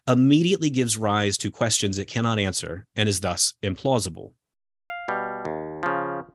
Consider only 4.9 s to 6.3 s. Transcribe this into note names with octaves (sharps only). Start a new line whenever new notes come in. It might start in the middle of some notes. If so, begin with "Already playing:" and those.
Already playing: F5
B2 G3
D#2
C#3 F3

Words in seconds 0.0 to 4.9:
immediately gives rise to questions it cannot answer and is thus implausible.